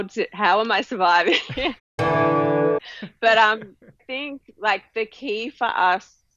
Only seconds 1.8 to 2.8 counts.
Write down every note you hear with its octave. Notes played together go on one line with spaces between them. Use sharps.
D3 E3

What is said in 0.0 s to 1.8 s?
do, how am I surviving?